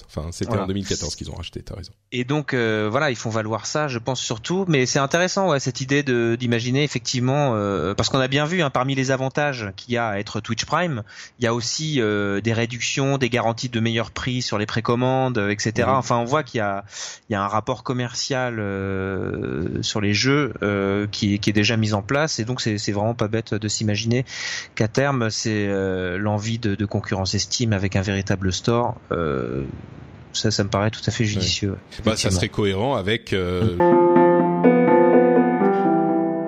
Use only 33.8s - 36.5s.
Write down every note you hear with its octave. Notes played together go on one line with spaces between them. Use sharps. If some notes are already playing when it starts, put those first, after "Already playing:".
Already playing: F3
F3
F3
F3
B3
F3
B3
B3
G3
E3
E3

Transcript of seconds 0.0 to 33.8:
Enfin, c'était en 2014 qu'ils ont racheté, t'as raison. Et donc euh, voilà, ils font valoir ça, je pense surtout. Mais c'est intéressant, ouais, cette idée de d'imaginer effectivement, euh, parce qu'on a bien vu, hein, parmi les avantages qu'il y a à être Twitch Prime, il y a aussi euh, des réductions, des garanties de meilleur prix sur les précommandes, etc. Enfin, on voit qu'il y a il y a un rapport commercial sur les jeux qui, qui est déjà mis en place, et donc c'est c'est vraiment pas bête de s'imaginer qu'à terme c'est l'envie de, de concurrencer Steam avec un véritable store ça, ça me paraît tout à fait judicieux. Bah, ça serait cohérent avec euh, mm.